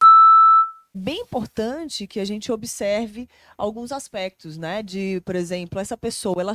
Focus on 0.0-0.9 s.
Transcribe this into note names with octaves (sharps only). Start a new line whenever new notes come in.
E6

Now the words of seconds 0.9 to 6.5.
bem importante que a gente observe alguns aspectos, né? De, por exemplo, essa pessoa, ela